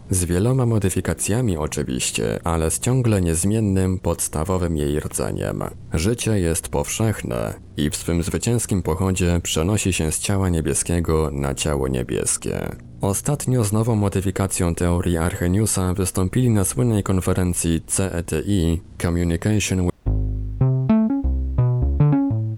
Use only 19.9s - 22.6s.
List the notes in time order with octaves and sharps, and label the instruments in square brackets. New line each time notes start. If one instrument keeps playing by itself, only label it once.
[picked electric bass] G#1
C3
A3
C#4
C2
B2
C#2
D3
C#4
A2